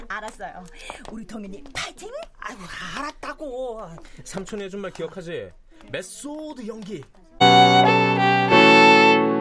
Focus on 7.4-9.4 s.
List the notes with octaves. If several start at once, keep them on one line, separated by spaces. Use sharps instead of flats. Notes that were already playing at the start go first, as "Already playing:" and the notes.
Already playing: B2 F#3 C#4 G4 B4 F#5
A4
G4
E3 A3 C#4 F#4 A4